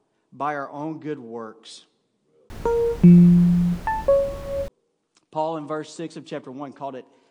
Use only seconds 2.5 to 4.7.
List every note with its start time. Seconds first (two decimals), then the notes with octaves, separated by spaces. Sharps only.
2.66 A#4
3.04 F3
3.87 A5
4.08 C#5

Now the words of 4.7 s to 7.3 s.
Paul, in verse 6 of chapter 1, called it